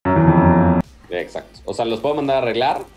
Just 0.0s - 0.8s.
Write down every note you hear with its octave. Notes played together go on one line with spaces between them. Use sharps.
F#2
E2
F2
F#2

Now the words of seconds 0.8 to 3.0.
Exacto. O sea, los puedo mandar a arreglar.